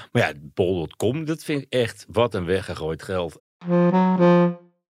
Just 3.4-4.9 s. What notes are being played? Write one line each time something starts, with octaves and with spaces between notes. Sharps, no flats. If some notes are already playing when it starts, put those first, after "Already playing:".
F3
F#3
F3